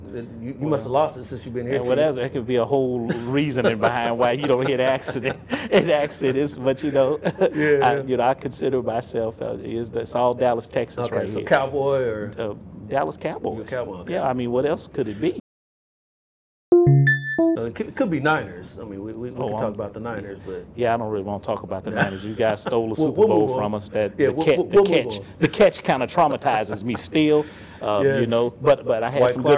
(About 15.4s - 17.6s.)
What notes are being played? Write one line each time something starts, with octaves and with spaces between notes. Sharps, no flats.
F4
C#3
A6
E4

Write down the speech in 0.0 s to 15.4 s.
You, you must have lost it since you've been here. Well, that's, that could be a whole reasoning behind why you don't hear the accident. An accident is, but you know, I, you know, I consider myself uh, is that's all Dallas, Texas, okay, right so here. cowboy or uh, Dallas Cowboys. You're a Cowboy, okay. Yeah, I mean, what else could it be?